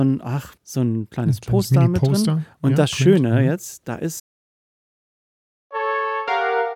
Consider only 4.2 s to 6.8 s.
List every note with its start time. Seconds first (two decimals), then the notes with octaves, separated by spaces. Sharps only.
5.73 A4 C#5
6.28 G4 A#4 F5 F#5